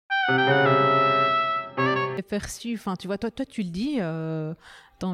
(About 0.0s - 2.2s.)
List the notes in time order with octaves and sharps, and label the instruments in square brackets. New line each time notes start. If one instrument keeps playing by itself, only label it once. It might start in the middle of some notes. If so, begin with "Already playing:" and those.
[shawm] G5
[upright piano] C3 [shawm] F#5
[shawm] G5
[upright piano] C#3
[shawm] F#5
[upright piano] C3 [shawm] E5
[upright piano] C3 [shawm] C#5
[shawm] D5
C#5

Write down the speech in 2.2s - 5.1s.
est perçue? Enfin, tu vois, toi, toi, tu le dis. Euh, attends,